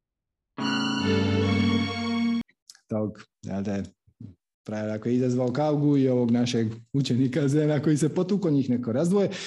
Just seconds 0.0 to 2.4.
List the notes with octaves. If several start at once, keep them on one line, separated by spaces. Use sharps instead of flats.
A2 C#3 F6 F#6
G2 A4
A#3 C#6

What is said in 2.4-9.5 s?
tog, jel te, ako je izazvao Kaugu i ovog našeg učenika Zena koji se potuko njih neko razdvoje